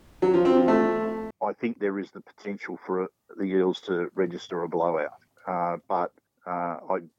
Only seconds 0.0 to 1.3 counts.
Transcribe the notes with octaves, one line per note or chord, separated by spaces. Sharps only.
F#3
F3
C4
F3
A3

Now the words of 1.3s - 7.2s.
I think there is the potential for the Eels to register a blowout. Uh, but uh, I,